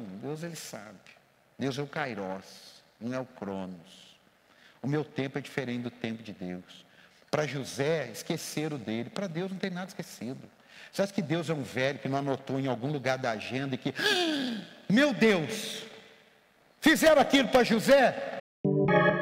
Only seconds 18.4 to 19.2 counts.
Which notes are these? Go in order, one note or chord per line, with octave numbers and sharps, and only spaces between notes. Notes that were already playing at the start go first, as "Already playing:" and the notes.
D3 G3
F3 G#4 D5 D#5 G#5 C#6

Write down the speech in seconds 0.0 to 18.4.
Deus ele sabe. Deus é o Kairos não é o Cronos. O meu tempo é diferente do tempo de Deus. Para José, esqueceram dele. Para Deus não tem nada esquecido. Você acha que Deus é um velho que não anotou em algum lugar da agenda e que, ah, meu Deus, fizeram aquilo para José?